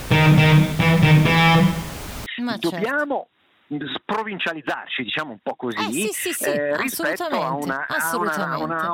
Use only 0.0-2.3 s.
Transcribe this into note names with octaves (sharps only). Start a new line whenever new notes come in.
D#3
D#3
E3
D#3
E3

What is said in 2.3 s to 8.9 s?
Ma Dobbiamo sprovincializzarci, diciamo un po' così, eh, sì, sì, sì, eh, rispetto a una, a, una,